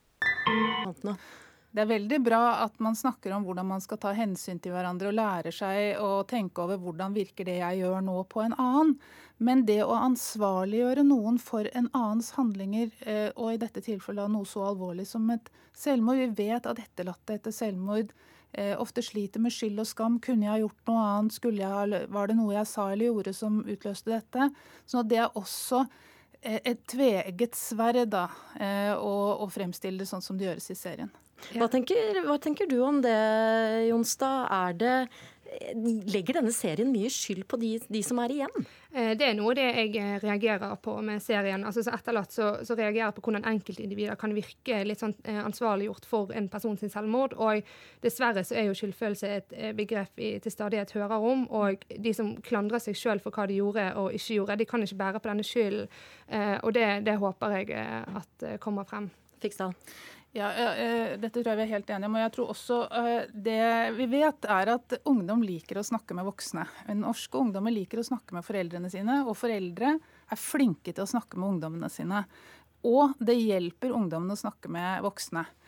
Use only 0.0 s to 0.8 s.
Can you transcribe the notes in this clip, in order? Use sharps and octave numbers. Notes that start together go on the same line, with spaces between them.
A6 B6
A3 A#4 C6
F#5 B5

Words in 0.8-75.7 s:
sånt noe? Det er veldig bra at man snakker om hvordan man skal ta hensyn til hverandre og lærer seg å tenke over hvordan virker det jeg gjør nå på en annen. Men det å ansvarliggjøre noen for en annens handlinger, eh, og i dette tilfellet noe så alvorlig som et selvmord Vi vet at etterlatte etter selvmord eh, ofte sliter med skyld og skam. Kunne jeg gjort noe annet? Jeg, var det noe jeg sa eller gjorde som utløste dette? Så det er også et tveegget sverd da, å, å fremstille det sånn som det gjøres i serien. Hva tenker, hva tenker, du om det, Jonstad? Er det Legger denne serien mye skyld på de, de, som er igjen? Eh, det er noe det jeg eh, reagerer på med serien. Altså, så etterlatt så, så reagerer jeg på hvordan enkeltindivider kan virke litt sånn eh, ansvarliggjort for en person sin selvmord. Og dessverre så er jo skyldfølelse et begrep vi til stadighet hører om. Og de som klandrer seg sjøl for hva de gjorde og ikke gjorde, de kan ikke bære på denne skylden. Og det, det håper jeg at kommer frem. Fiksdal? Ja, Dette tror jeg vi er helt enige om. og jeg tror også eh, Det vi vet, er at ungdom liker å snakke med voksne. Norske ungdommer liker å snakke med foreldrene sine, og foreldre er flinke til å snakke med ungdommene sine. Og det hjelper ungdommene å snakke med voksne.